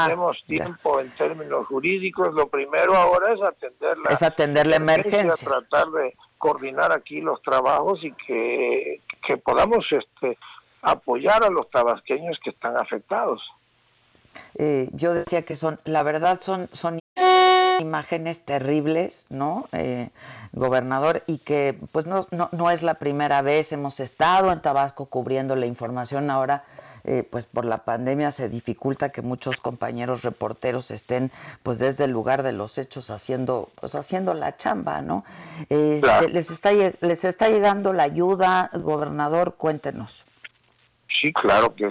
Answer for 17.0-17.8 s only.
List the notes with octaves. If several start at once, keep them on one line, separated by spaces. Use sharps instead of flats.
F#4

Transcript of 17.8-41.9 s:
imágenes terribles, ¿no? Eh, gobernador, y que pues no, no, no es la primera vez, hemos estado en Tabasco cubriendo la información ahora eh, pues por la pandemia se dificulta que muchos compañeros reporteros estén pues desde el lugar de los hechos haciendo pues haciendo la chamba, ¿no? Este, les está les está llegando la ayuda, gobernador, cuéntenos. Sí, claro que